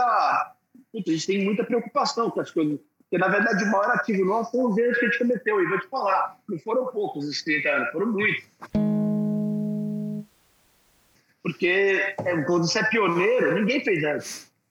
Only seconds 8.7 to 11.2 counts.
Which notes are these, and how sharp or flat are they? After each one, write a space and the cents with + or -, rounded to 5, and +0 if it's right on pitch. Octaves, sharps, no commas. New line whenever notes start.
D#3 +35 G#3 +25